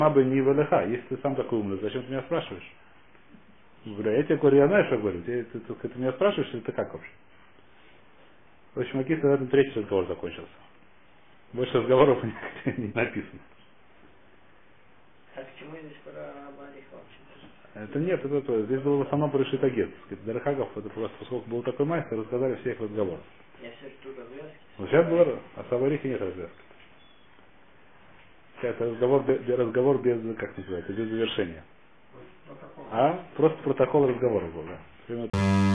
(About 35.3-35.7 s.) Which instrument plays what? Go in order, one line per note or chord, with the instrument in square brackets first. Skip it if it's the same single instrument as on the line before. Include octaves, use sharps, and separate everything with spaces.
[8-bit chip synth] G2